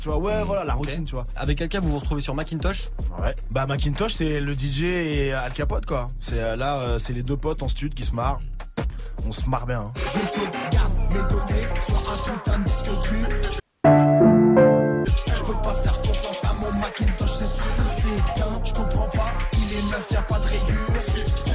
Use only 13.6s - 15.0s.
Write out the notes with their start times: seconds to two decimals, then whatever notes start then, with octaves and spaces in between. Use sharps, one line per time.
13.84 D3 E5
14.20 F3 A3
14.56 D3 C5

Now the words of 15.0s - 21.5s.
Je peux pas faire confiance à mon Macintosh, c'est sûr. C'est qu'un, je comprends pas. Il est neuf, y a pas de rayures.